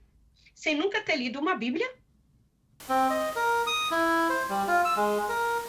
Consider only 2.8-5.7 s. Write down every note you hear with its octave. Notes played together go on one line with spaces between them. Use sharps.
C4
D#5
A#4
D#6
E4
C5
G3
F4
E6
G#3
A#4